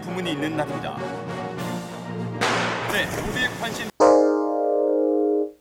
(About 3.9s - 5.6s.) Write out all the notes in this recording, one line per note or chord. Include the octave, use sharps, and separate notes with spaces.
D#4 G#4 A#4 C5 D5 F5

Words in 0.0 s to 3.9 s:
부문이 있는 날입니다. 네, 모두의 관심